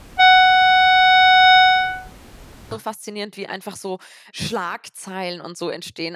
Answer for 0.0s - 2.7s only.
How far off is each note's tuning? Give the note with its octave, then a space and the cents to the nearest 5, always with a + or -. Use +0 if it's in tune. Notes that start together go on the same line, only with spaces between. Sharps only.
F#5 +5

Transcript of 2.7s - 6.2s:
so faszinierend, wie einfach so Schlagzeilen und so entstehen.